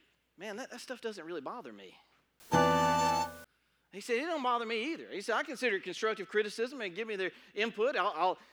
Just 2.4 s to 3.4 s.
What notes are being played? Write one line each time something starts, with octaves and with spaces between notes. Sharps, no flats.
F2 E3 B3 D5 A5 F#6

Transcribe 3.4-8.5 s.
He said, it don't bother me either. He said, I consider it constructive criticism and give me their input. I'll, I'll